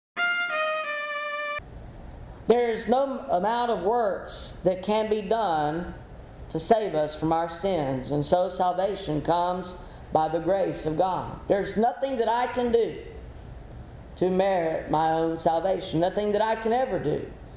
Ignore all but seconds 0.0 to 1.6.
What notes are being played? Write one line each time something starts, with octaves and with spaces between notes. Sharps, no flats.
F5
D#5
D5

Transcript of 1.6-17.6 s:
There is no amount of works that can be done to save us from our sins, and so salvation comes by the grace of God. There's nothing that I can do to merit my own salvation, nothing that I can ever do